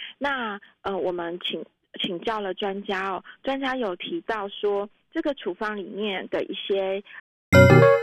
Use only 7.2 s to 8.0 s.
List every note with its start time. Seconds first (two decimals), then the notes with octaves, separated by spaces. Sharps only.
7.53 F#2 B2 C#5 F6 C7
7.70 B2 D#3 G4 A#4
7.82 C#5